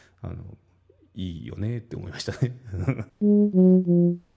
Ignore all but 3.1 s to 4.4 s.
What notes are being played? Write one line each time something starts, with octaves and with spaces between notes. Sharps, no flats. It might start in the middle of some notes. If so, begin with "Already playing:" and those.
G#3
F#3
F3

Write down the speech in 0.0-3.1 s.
あのいいよねって思いましたね。